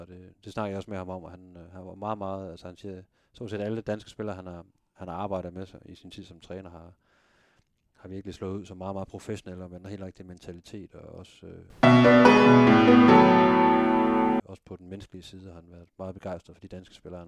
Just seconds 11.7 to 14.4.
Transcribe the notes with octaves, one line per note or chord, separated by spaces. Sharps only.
B2 E5
B3 D5
G#3 B4
B2
A2
B3
F#3 A4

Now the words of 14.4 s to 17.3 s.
også på den menneskelige side har han været meget begejstret for de danske spillere, han